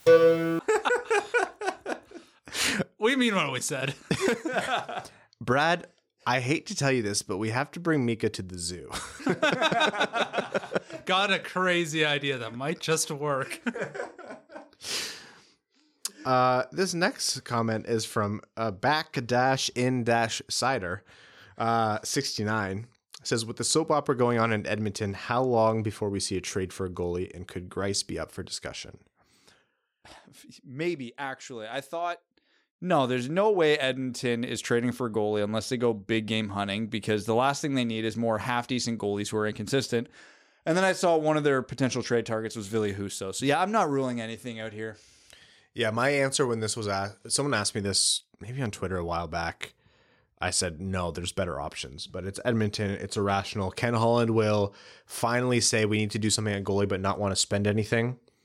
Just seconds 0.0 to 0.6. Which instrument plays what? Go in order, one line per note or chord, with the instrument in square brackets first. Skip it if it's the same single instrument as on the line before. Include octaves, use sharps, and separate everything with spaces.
[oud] E3 [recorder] B4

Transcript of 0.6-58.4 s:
We mean what we said. Brad, I hate to tell you this, but we have to bring Mika to the zoo. Got a crazy idea that might just work. Uh, this next comment is from uh, back dash in dash cider uh, 69. Says, with the soap opera going on in Edmonton, how long before we see a trade for a goalie and could Greiss be up for discussion? Maybe, actually. I thought, no, there's no way Edmonton is trading for a goalie unless they go big game hunting because the last thing they need is more half decent goalies who are inconsistent. And then I saw one of their potential trade targets was Husso. So yeah, I'm not ruling anything out here. Yeah, my answer when this was asked, someone asked me this maybe on Twitter a while back. I said, no, there's better options, but it's Edmonton. It's irrational. Ken Holland will finally say we need to do something at goalie, but not want to spend anything.